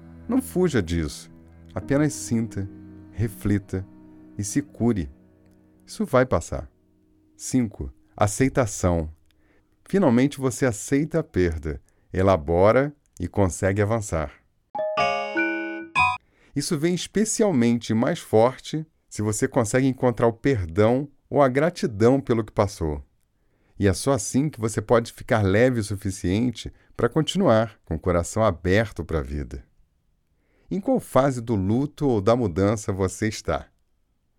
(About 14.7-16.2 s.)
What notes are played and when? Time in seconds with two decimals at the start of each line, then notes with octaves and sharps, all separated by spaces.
14.75 D#5 G#5
14.97 G#3 C#5 F5 D6
15.35 E4 F#6 D7
15.96 F#5 G#5 B5 C6 D6 D#6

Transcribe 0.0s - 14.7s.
Não fuja disso. Apenas sinta, reflita e se cure. Isso vai passar. 5. Aceitação. Finalmente você aceita a perda, elabora e consegue avançar.